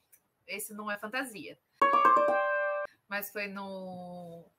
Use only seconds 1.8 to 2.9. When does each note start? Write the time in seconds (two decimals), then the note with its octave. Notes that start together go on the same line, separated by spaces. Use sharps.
1.82 C#5
1.93 D6
2.05 C5
2.16 D5
2.28 G5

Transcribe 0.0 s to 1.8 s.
Esse não é fantasia,